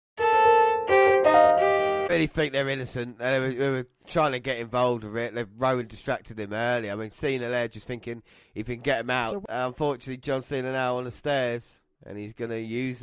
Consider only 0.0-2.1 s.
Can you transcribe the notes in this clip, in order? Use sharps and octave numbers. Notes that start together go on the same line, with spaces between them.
A4 A#4
C5
A#4
G4 C5
C5
D#4 D#5
F5
D#5
G4